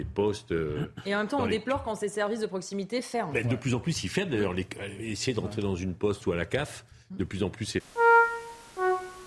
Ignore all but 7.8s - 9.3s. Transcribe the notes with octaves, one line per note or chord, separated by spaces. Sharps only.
A#4
F#4